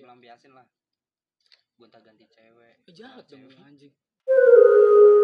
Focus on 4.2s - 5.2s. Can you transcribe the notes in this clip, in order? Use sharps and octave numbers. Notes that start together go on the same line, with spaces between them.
C5
B4
A#4
G#4